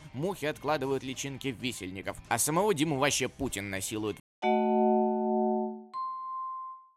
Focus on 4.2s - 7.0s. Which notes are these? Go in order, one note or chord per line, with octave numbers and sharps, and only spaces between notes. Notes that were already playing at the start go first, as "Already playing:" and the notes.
A3 F#4 D#5 F#5 A5
C6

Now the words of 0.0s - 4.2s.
мухи откладывают личинки висельников, а самого Диму вообще Путин насилует